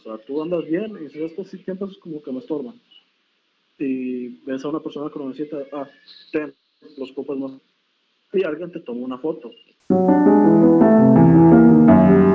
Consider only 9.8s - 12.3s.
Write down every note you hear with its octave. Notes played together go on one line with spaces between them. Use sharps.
F#3
D4
G#3
E3
B3
A3
C3
E2
E3
A#3
D#3
F#2
G3